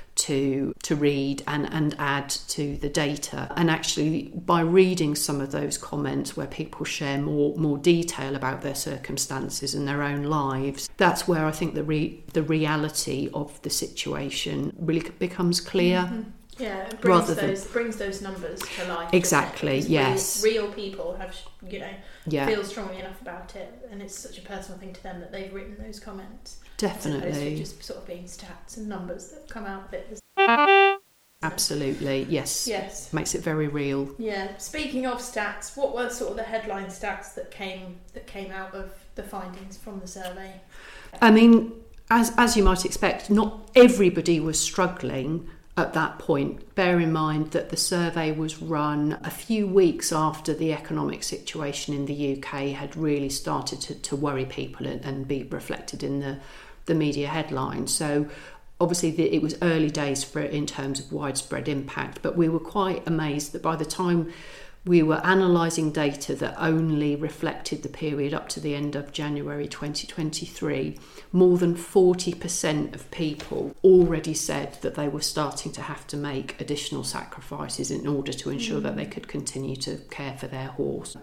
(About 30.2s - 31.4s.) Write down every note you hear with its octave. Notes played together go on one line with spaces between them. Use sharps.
G4
A#3
D4
G4